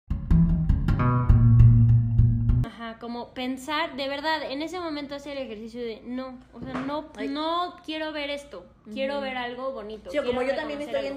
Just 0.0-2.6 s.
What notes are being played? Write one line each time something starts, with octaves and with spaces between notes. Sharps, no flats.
C#3
E3
D#3
C#3
C#3
B2
A#2
A#2
A#2
A#2
B2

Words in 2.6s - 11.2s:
Ajá, como pensar, de verdad, en ese momento hacer el ejercicio de, no, o sea, no, Ay. no quiero ver esto, quiero ver algo bonito. Sí, como yo también estoy algo".